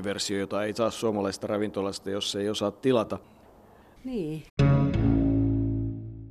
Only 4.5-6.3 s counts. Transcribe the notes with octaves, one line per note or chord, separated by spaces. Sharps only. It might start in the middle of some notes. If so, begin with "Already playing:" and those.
F1 C#3
A1